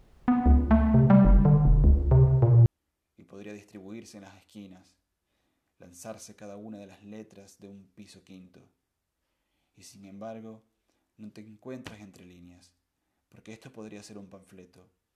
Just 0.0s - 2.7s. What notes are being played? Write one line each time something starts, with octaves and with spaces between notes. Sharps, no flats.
B3
C#2
A3
C3
G3
F#1
D3
E1
C#2
C3
A#2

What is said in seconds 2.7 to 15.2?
y podría distribuirse en las esquinas, lanzarse cada una de las letras de un piso quinto. Y sin embargo, no te encuentras entre líneas porque esto podría ser un panfleto,